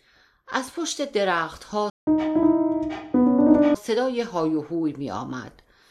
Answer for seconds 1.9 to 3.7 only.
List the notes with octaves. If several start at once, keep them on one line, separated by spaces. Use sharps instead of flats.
D#4
E4
D#4
B3
C#4
D4
D#4
D4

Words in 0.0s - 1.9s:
از پشت درختها